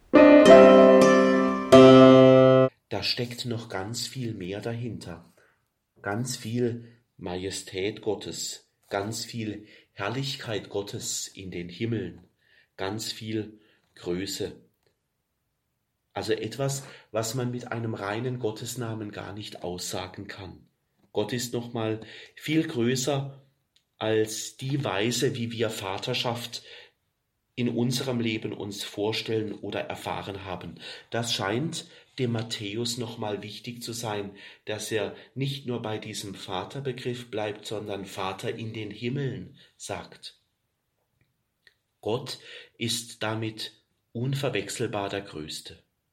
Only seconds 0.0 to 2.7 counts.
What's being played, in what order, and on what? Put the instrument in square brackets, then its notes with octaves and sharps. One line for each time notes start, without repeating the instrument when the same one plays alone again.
[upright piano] C4 D4 D#5
[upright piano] G3 C4 E5 [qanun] D#5
[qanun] D5
[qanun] C3 [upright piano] E5 D6